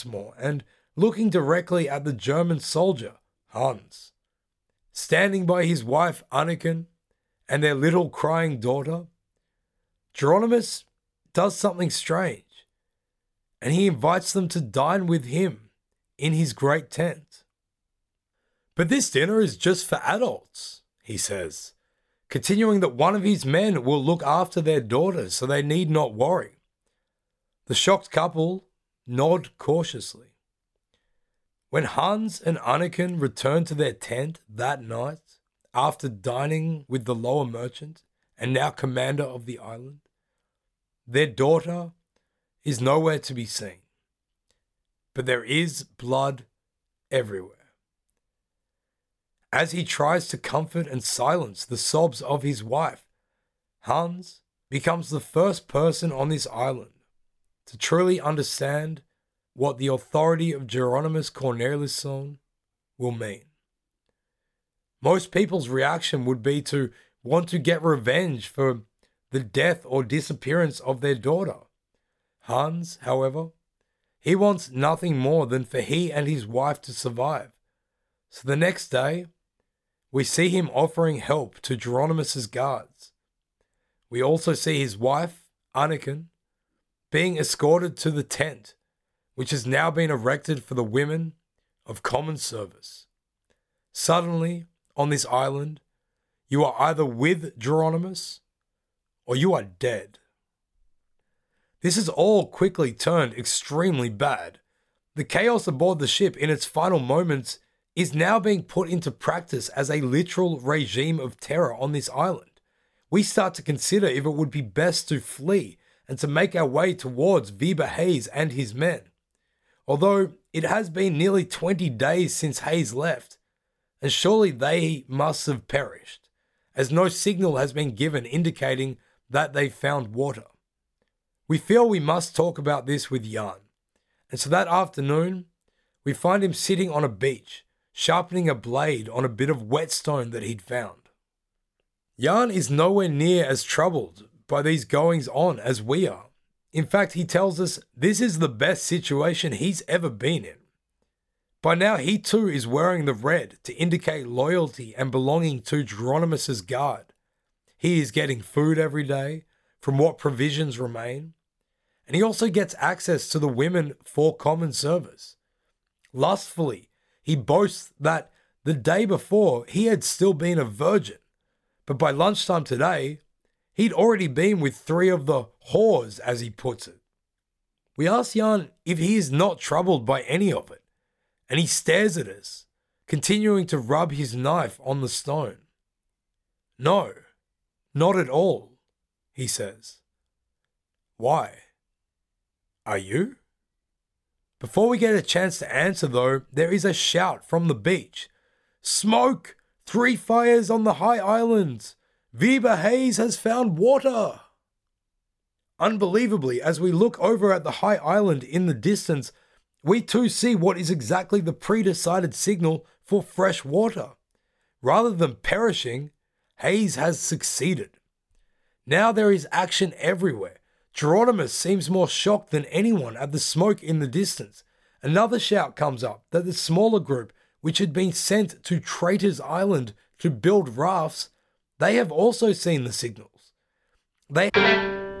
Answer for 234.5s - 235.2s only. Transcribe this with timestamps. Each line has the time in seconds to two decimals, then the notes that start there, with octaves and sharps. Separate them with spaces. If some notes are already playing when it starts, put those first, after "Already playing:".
234.56 G3 A#3
234.65 A3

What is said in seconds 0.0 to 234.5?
more and, looking directly at the German soldier, Hans, standing by his wife Anniken and their little crying daughter, Jeronimus does something strange, and he invites them to dine with him in his great tent. But this dinner is just for adults, he says, continuing that one of his men will look after their daughters so they need not worry. The shocked couple nod cautiously. When Hans and Anniken return to their tent that night, after dining with the lower merchant and now commander of the island, their daughter is nowhere to be seen, but there is blood everywhere. As he tries to comfort and silence the sobs of his wife, Hans becomes the first person on this island to truly understand what the authority of Jeronimus Corneliszoon will mean. Most people's reaction would be to want to get revenge for the death or disappearance of their daughter. Hans, however, he wants nothing more than for he and his wife to survive. So the next day, we see him offering help to Jeronimus's guards. We also see his wife, Anniken, being escorted to the tent, which has now been erected for the women of common service. Suddenly, on this island, you are either with Jeronimus or you are dead. This has all quickly turned extremely bad. The chaos aboard the ship in its final moments is now being put into practice as a literal regime of terror on this island. We start to consider if it would be best to flee and to make our way towards Wiebbe Hayes and his men. Although it has been nearly 20 days since Hayes left, and surely they must have perished, as no signal has been given indicating that they found water. We feel we must talk about this with Jan, and so that afternoon, we find him sitting on a beach, sharpening a blade on a bit of whetstone that he'd found. Jan is nowhere near as troubled by these goings on as we are. In fact, he tells us this is the best situation he's ever been in. By now, he too is wearing the red to indicate loyalty and belonging to Jeronimus's guard. He is getting food every day from what provisions remain, and he also gets access to the women for common service. Lustfully, he boasts that the day before he had still been a virgin, but by lunchtime today, he'd already been with three of the whores, as he puts it. We ask Jan if he is not troubled by any of it, and he stares at us, continuing to rub his knife on the stone. No, not at all, he says. Why? Are you? Before we get a chance to answer, though, there is a shout from the beach Smoke! Three fires on the high islands! Wiebbe Hayes has found water! Unbelievably, as we look over at the high island in the distance, we too see what is exactly the pre decided signal for fresh water. Rather than perishing, Hayes has succeeded. Now there is action everywhere. Jeronimus seems more shocked than anyone at the smoke in the distance. Another shout comes up that the smaller group, which had been sent to Traitor's Island to build rafts, they have also seen the signals. They